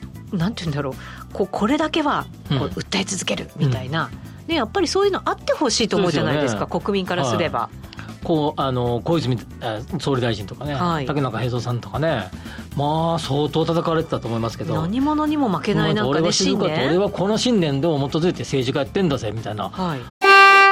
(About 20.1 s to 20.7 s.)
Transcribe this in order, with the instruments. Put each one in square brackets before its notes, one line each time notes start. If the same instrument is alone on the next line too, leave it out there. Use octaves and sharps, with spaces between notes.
[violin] G4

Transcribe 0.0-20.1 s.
うなんて言うんだろう。こうこれだけはこううん訴え続けるみたいな、ね、やっぱりそういうのあってほしいと思うじゃないですか。すよね。国民からすれば、こうあの小泉えー総理大臣とかね、はい。竹中平蔵さんとかねまあ相当叩かれてたと思いますけど何者にも負けないなんか俺ね。信念俺はこの信念でも基づいて政治家やってんだぜみたいな、まはい。